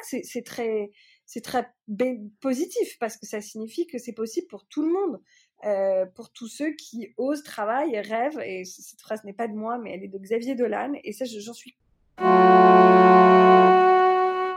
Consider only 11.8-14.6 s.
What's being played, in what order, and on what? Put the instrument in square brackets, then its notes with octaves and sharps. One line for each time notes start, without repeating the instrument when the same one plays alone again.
[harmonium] F#3 A3 F4 [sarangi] F#4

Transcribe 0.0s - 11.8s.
c'est très, c'est très positif parce que ça signifie que c'est possible pour tout le monde. Euh, pour tous ceux qui osent, travaillent et rêvent. Et cette phrase n'est pas de moi, mais elle est de Xavier Dolan. Et ça, j'en suis